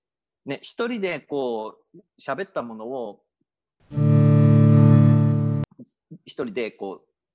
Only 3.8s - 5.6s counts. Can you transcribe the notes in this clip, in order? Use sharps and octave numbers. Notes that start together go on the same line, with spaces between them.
A2 D3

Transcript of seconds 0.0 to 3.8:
ね、一人でこう、喋ったものを、